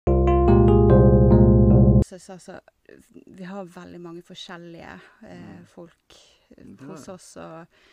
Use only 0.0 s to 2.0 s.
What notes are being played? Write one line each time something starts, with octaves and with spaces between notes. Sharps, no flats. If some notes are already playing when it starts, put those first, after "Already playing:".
C2 F4
F4
A#2 G#3 G4
G#4
C2 C5
A#2 G#3
C2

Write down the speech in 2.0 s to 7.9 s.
som jeg sa, så vi har veldig mange forskjellige eh, folk eh, hos oss. Og